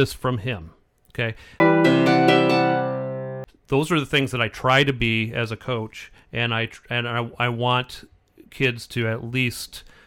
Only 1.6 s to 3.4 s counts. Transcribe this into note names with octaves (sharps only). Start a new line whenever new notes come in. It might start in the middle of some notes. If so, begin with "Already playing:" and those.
Already playing: E3 G3 B4 D5
C3 C5 E5
D5 F#5
G3 E5 G5
F#5 A5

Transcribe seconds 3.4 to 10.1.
Those are the things that I try to be as a coach, and I and I, I want kids to at least